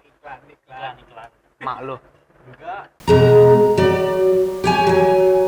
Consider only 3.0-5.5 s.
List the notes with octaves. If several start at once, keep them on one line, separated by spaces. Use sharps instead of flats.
B2 G#3 A#5
F#3 D5
G4 C#5 G#5
F#3 G#5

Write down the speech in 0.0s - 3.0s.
Iklan, iklan. iklan mak lu. Enggak.